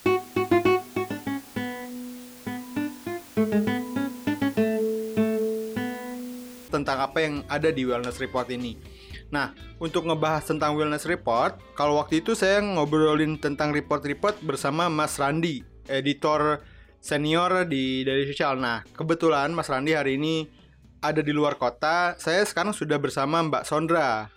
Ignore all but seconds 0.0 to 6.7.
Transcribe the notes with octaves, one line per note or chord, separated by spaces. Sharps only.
F#4
F#4
F4
F#4
F#4
D4
C#4
B3
B3
D4
F4
A3
G#3
B3
C#4
D4
C#4
A3
A3
B3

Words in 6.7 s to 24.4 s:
tentang apa yang ada di wellness report ini. Nah, untuk ngebahas tentang wellness report, kalau waktu itu saya ngobrolin tentang report-report bersama Mas Randi, editor senior di dari Social. Nah, kebetulan Mas Randi hari ini ada di luar kota. Saya sekarang sudah bersama Mbak Sondra.